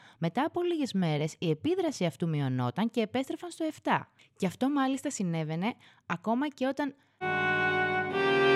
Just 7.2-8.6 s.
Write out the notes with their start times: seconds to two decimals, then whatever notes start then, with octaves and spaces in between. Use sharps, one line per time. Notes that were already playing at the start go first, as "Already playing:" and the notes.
Already playing: G2 D#3 G#3 F#4
8.11 D#2 C#3 F3 A#3 G4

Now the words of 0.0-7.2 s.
μετά από λίγες μέρες η επίδραση αυτού μειωνόταν και επέστρεφαν στο 7. Και αυτό μάλιστα συνέβαινε ακόμα και όταν